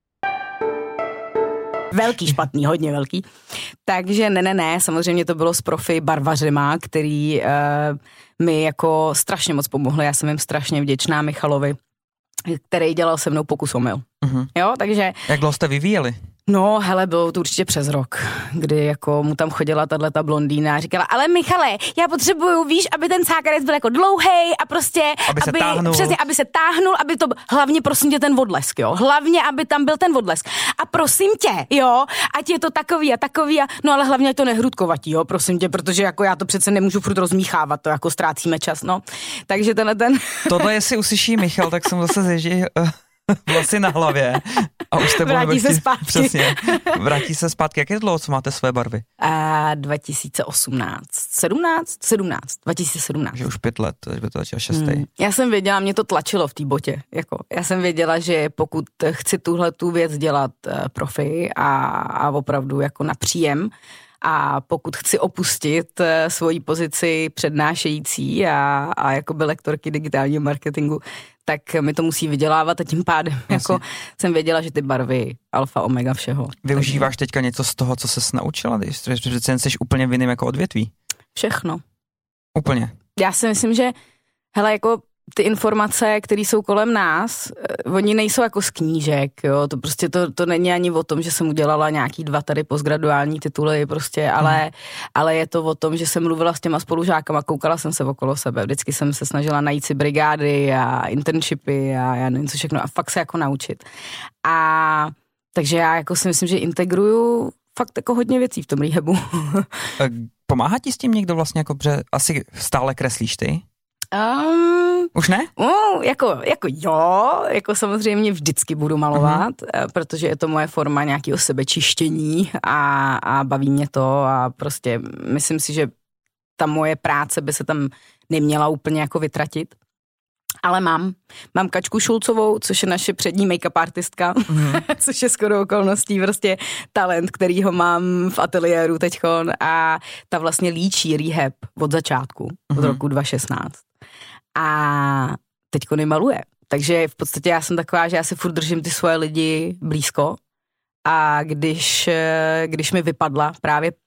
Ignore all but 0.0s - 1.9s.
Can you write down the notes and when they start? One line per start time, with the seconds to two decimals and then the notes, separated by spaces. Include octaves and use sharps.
0.23 G5
0.61 A4
0.99 E5
1.35 A4
1.74 E5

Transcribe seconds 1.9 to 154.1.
Velký špatný, hodně velký. Takže ne, ne, ne, samozřejmě to bylo z profi barvařema, který uh, mi jako strašně moc pomohli, já jsem jim strašně vděčná Michalovi, který dělal se mnou pokus omyl. Mhm. Jo, takže Jak dlouho jste vyvíjeli? No, hele, bylo to určitě přes rok, kdy jako mu tam chodila tahle ta blondýna a říkala, ale Michale, já potřebuju, víš, aby ten cákarec byl jako dlouhý a prostě, aby se táhnul. Přesně, aby se táhnul, aby to, hlavně prosím tě ten odlesk, jo, hlavně, aby tam byl ten odlesk. A prosím tě, jo, ať je to takový a takový a, no ale hlavně je to nehrudkovatý, jo, prosím tě, protože jako já to přece nemůžu furt rozmíchávat, to jako ztrácíme čas, no. Takže tenhle ten... Tohle, jestli uslyší Michal, tak jsem zase zježí vlasy na hlavě a už tebou Vrátí se zpátky. Přesně, vrátí se zpátky. Jak je dlouho, co máte své barvy? A 2018, 17, 17, 2017. Že už pět let, že by to začal šestý. Hmm. Já jsem věděla, mě to tlačilo v té botě. Jako, já jsem věděla, že pokud chci tuhle tu věc dělat uh, profi a, a opravdu jako na příjem, a pokud chci opustit uh, svoji pozici přednášející a, a jako by lektorky digitálního marketingu, tak mi to musí vydělávat a tím pádem Jasně. jako jsem věděla, že ty barvy alfa, omega všeho. Využíváš teďka něco z toho, co ses naučila, když přece jen jsi úplně v jiném jako odvětví? Všechno. Úplně. Já si myslím, že hele, jako ty informace, které jsou kolem nás, eh, oni nejsou jako z knížek, jo, to prostě to, to není ani o tom, že jsem udělala nějaký dva tady postgraduální tituly prostě, ale, hmm. ale je to o tom, že jsem mluvila s těma spolužákama, koukala jsem se okolo sebe, vždycky jsem se snažila najít si brigády a internshipy a já nevím co všechno a fakt se jako naučit. A takže já jako si myslím, že integruju fakt jako hodně věcí v tom rehabu. Pomáhá ti s tím někdo vlastně, jako, že asi stále kreslíš ty? Um, Už ne? Uh, jako, jako jo, jako samozřejmě vždycky budu malovat, uh-huh. protože je to moje forma nějakého sebečištění a, a baví mě to a prostě myslím si, že ta moje práce by se tam neměla úplně jako vytratit. Ale mám. Mám Kačku Šulcovou, což je naše přední make-up artistka, mm. což je skoro okolností prostě talent, který ho mám v ateliéru teďkon a ta vlastně líčí rehab od začátku, mm. od mhm. roku 2016 a teďko nemaluje. Takže v podstatě já jsem taková, že já si furt držím ty svoje lidi blízko a když, eh, když mi vypadla právě